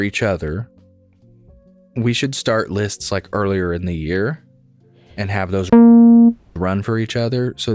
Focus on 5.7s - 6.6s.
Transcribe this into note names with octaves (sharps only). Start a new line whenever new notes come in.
A#3